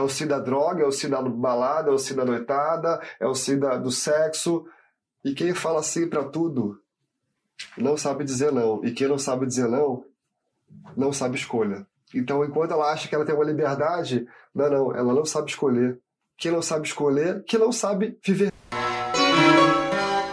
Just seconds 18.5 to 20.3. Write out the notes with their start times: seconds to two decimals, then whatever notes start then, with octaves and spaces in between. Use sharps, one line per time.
18.72 A#2
19.14 C#4 F#4 B4
19.32 D3 D#3 E4
19.57 C#5
19.92 G3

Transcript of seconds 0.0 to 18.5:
o sim da droga, é o sim da balada, é o sim da noitada, é o sim da- do sexo. E quem fala sim pra tudo não sabe dizer não. E quem não sabe dizer não, não sabe escolha. Então, enquanto ela acha que ela tem uma liberdade, não, não, ela não sabe escolher. Quem não sabe escolher, que não sabe viver